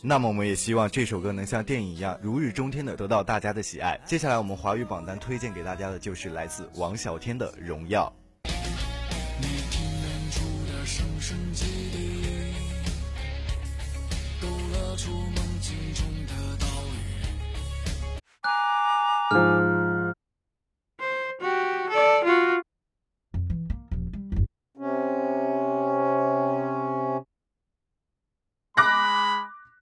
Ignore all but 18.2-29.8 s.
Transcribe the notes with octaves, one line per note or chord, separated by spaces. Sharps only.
G#5 A#5 D6 F#6
G#2 F3 F6
C5
F#4 G4
A4 D5
F4 F#4
F2
E3
A#3
D#1 F3
G3
G1 E2
C3 C#4
G#3 B5 D6 F#6 A#6